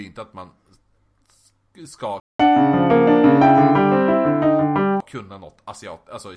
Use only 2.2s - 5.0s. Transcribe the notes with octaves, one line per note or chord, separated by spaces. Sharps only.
D4 F#5
C#3
F3
A#3
D4
C#3
E4 G5
D3
G3
C4
E4
D3
D#4
D3
G3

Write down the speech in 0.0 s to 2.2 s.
inte att man ska